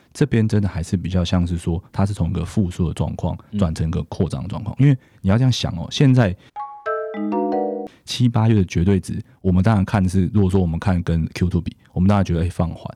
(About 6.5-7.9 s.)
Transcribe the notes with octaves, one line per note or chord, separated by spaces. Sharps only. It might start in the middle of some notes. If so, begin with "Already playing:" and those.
G#5 C#6
A4 D#5 E5 E6 G6
G#3 D#4
D4 F#4 B4 F5 A#5
A#4 B4 D5 E5 F#5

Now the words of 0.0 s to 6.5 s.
这边真的还是比较像是说它是从一个复苏的状况转成一个扩张的状况。因为你要这样想哦，现在